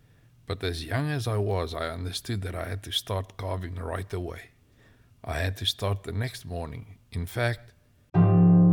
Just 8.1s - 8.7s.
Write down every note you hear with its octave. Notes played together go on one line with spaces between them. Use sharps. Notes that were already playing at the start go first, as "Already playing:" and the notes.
G#2 F3 G#3 G4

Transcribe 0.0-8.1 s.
But as young as I was, I understood that I had to start carving right away. I had to start the next morning. In fact,